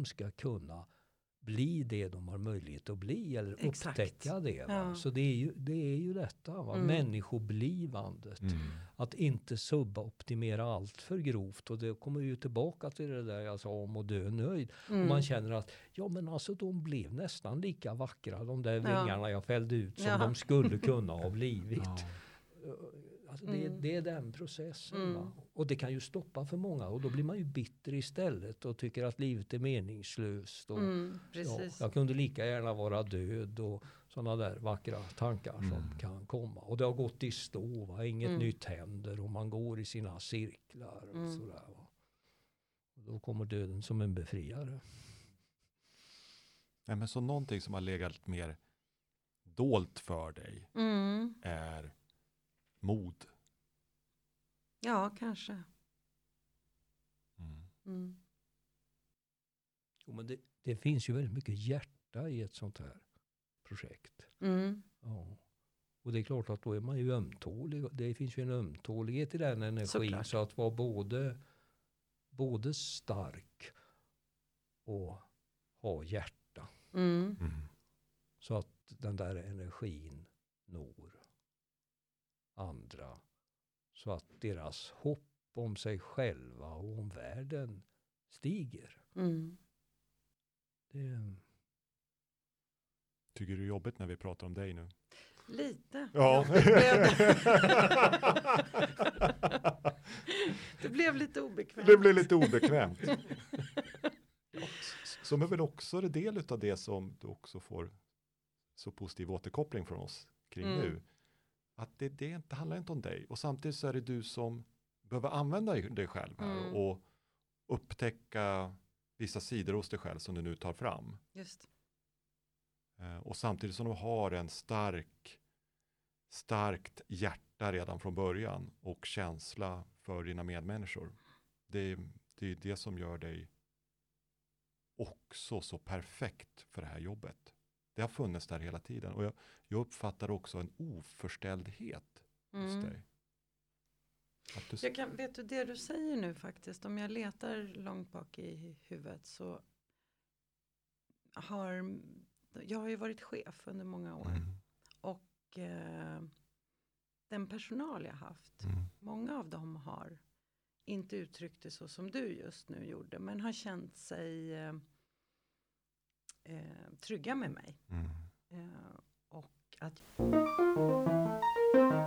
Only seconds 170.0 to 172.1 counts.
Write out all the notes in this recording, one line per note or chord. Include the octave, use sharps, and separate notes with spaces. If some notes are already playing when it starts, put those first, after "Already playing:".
A#1
D#4
D6
F4
D#3
C4
E3
A3
A#5
A#4
C4
D#3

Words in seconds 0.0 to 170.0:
ska kunna bli det de har möjlighet att bli eller Exakt. upptäcka det. Va? Ja. Så det är ju, det är ju detta, va? Mm. människoblivandet. Mm. Att inte suboptimera allt för grovt och det kommer ju tillbaka till det där jag sa om att dö nöjd. Mm. Och man känner att ja men alltså de blev nästan lika vackra de där Ja. vingarna jag fällde ut som Ja. de skulle kunna ha blivit. Ja. Alltså det, Mm. det är den processen. Mm. Va? Och det kan ju stoppa för många och då blir man ju bitter istället och tycker att livet är meningslöst. Och, Mm, ja, jag kunde lika gärna vara död och sådana där vackra tankar som Mm. kan komma. Och det har gått i stå, va? inget Mm. nytt händer och man går i sina cirklar. Och Mm. sådär, va? Och då kommer döden som en befriare. Nej, men så någonting som har legat mer dolt för dig Mm. är mod. Ja, kanske. Mm. Mm. Jo, men det, det finns ju väldigt mycket hjärta i ett sånt här projekt. Mm. Ja. Och det är klart att då är man ju ömtålig. Det finns ju en ömtålighet i den energin. Såklart. Så att vara både, både stark och ha hjärta. Mm. Mm. Så att den där energin når andra. Så att deras hopp om sig själva och om världen stiger. Mm. Det, Tycker du det är jobbigt när vi pratar om dig nu? Lite. Ja. Det, blev, det blev lite obekvämt. Det blir lite obekvämt. Som är väl också en del av det som du också får så positiv återkoppling från oss kring Mm. nu. Att det, det inte, handlar inte om dig och samtidigt så är det du som behöver använda dig själv här Mm. och upptäcka vissa sidor hos dig själv som du nu tar fram. Just. Eh, Och samtidigt som du har en stark, starkt hjärta redan från början och känsla för dina medmänniskor. Det det, är det som gör dig också så perfekt för det här jobbet. Det har funnits där hela tiden. Och jag, jag uppfattar också en oförställdhet hos Mm. dig. Att du, Jag kan, vet du det du säger nu faktiskt, om jag letar långt bak i huvudet så har jag har ju varit chef under många år. Mm, och eh, den personal jag haft, mm, många av dem har inte uttryckt det så som du just nu gjorde, men har känt sig eh, eh, trygga med mig. mm, Eh, och att